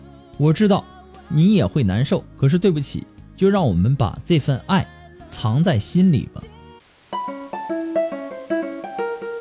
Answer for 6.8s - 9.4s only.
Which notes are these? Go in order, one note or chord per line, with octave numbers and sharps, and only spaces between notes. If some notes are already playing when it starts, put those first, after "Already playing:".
B5
C#4
A5
E4
E5
C#4
C5
E4
C#4
G5
A#4
A#4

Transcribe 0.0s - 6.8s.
我知道你也会难受，可是对不起，就让我们把这份爱藏在心里吧。